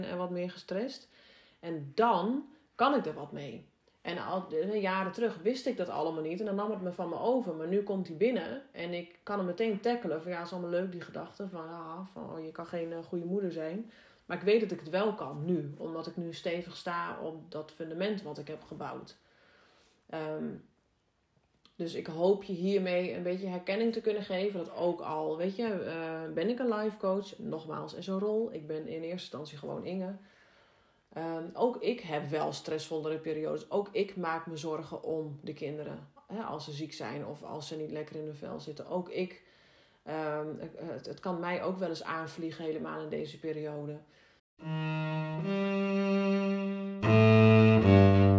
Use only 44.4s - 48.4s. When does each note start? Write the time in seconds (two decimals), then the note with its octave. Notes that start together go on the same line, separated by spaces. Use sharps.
44.62 D#3
45.42 G3
47.02 A2
47.82 G2